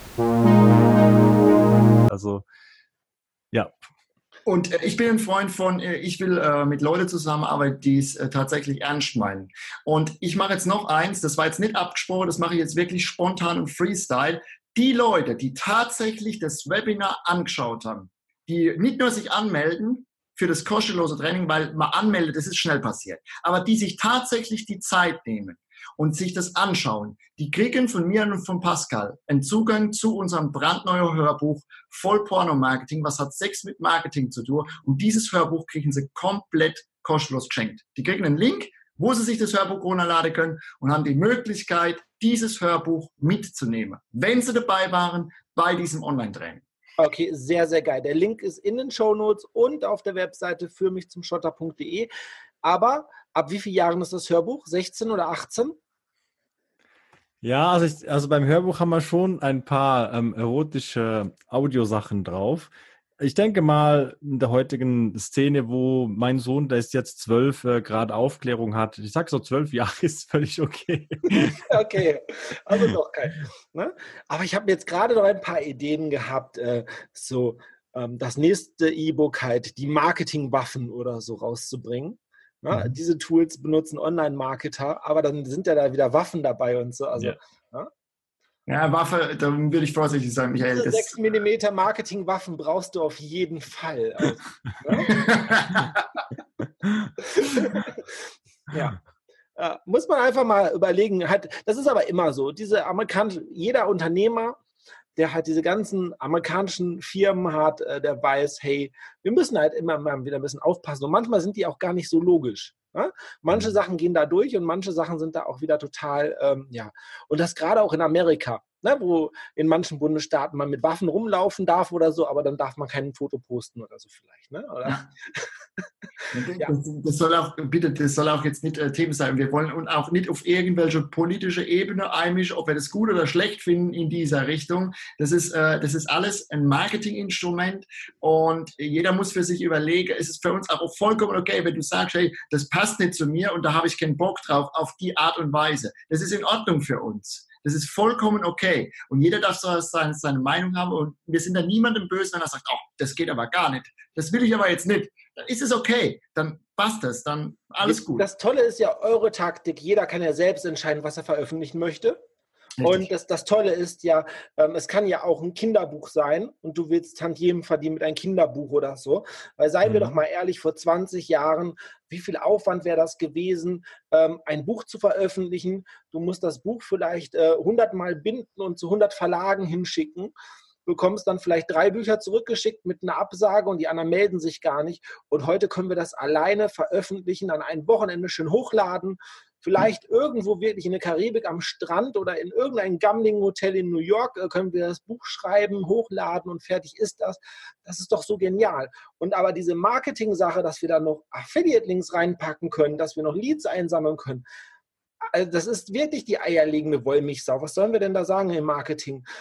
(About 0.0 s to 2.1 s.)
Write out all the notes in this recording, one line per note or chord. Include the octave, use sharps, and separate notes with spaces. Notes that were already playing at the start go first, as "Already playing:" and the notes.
A#2
G#3 D#4
A#2
G#3 D#4
A#2
G#3 D#4
A#2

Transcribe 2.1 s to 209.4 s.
Also ja, und äh, ich bin ein Freund von, äh, ich will äh, mit Leuten zusammenarbeiten, die es tatsächlich ernst meinen. Und ich mache jetzt noch eins, das war jetzt nicht abgesprochen, das mache ich jetzt wirklich spontan und Freestyle. Die Leute, die tatsächlich das Webinar angeschaut haben, die nicht nur sich anmelden für das kostenlose Training, weil man anmeldet, das ist schnell passiert, aber die sich tatsächlich die Zeit nehmen und sich das anschauen, die kriegen von mir und von Pascal einen Zugang zu unserem brandneuen Hörbuch Voll Porno Marketing, was hat Sex mit Marketing zu tun. Und dieses Hörbuch kriegen sie komplett kostenlos geschenkt. Die kriegen einen Link, wo sie sich das Hörbuch runterladen können und haben die Möglichkeit, dieses Hörbuch mitzunehmen, wenn sie dabei waren bei diesem Online-Training. Okay, sehr, sehr geil. Der Link ist in den Show Notes und auf der Webseite für mich zum Schotter.de. Aber ab wie vielen Jahren ist das Hörbuch? 16 oder 18? Ja, also, ich, also beim Hörbuch haben wir schon ein paar ähm, erotische Audiosachen drauf. Ich denke mal, in der heutigen Szene, wo mein Sohn, der ist jetzt zwölf, äh, gerade Aufklärung hat, ich sag so zwölf Jahre ist völlig okay. okay, also doch kein. Ne? Aber ich habe jetzt gerade noch ein paar Ideen gehabt, äh, so ähm, das nächste E-Book halt, die Marketingwaffen oder so rauszubringen. Ne? Mhm. Diese Tools benutzen Online-Marketer, aber dann sind ja da wieder Waffen dabei und so. Also, ja. Ja, Waffe, da würde ich vorsichtig sein, Michael. Diese 6 mm Marketing-Waffen brauchst du auf jeden Fall. Ne? ja. Äh, muss man einfach mal überlegen. Hat, das ist aber immer so. Diese amerikanische, jeder Unternehmer der halt diese ganzen amerikanischen Firmen hat, äh, der weiß, hey, wir müssen halt immer mal wieder ein bisschen aufpassen. Und manchmal sind die auch gar nicht so logisch. Ja? Manche mhm. Sachen gehen da durch und manche Sachen sind da auch wieder total, ähm, ja. Und das gerade auch in Amerika ne, wo in manchen Bundesstaaten man mit Waffen rumlaufen darf oder so, aber dann darf man kein Foto posten oder so vielleicht. Ne? Oder? Ja. Das, das, soll auch, bitte, das soll auch jetzt nicht äh, Thema sein. Wir wollen uns auch nicht auf irgendwelche politische Ebene einmischen, ob wir das gut oder schlecht finden in dieser Richtung. Das ist, äh, das ist alles ein Marketinginstrument und jeder muss für sich überlegen, es ist für uns auch vollkommen okay, wenn du sagst, hey, das passt nicht zu mir und da habe ich keinen Bock drauf, auf die Art und Weise. Das ist in Ordnung für uns. Das ist vollkommen okay. Und jeder darf so seine, seine Meinung haben und wir sind da niemandem böse, wenn er sagt, oh, das geht aber gar nicht. Das will ich aber jetzt nicht. Dann ist es okay. Dann passt es. Dann alles gut. Das Tolle ist ja eure Taktik. Jeder kann ja selbst entscheiden, was er veröffentlichen möchte. Und das, das Tolle ist ja, ähm, es kann ja auch ein Kinderbuch sein und du willst Tantiemen verdienen mit einem Kinderbuch oder so. Weil seien mhm. wir doch mal ehrlich, vor 20 Jahren, wie viel Aufwand wäre das gewesen, ähm, ein Buch zu veröffentlichen? Du musst das Buch vielleicht äh, 100 Mal binden und zu 100 Verlagen hinschicken bekommst dann vielleicht drei Bücher zurückgeschickt mit einer Absage und die anderen melden sich gar nicht. Und heute können wir das alleine veröffentlichen, an einem Wochenende schön hochladen, Vielleicht irgendwo wirklich in der Karibik am Strand oder in irgendeinem Gambling-Hotel in New York äh, können wir das Buch schreiben, hochladen und fertig ist das. Das ist doch so genial. Und aber diese Marketing-Sache, dass wir da noch Affiliate-Links reinpacken können, dass wir noch Leads einsammeln können, also das ist wirklich die eierlegende Wollmilchsau. Was sollen wir denn da sagen im Marketing?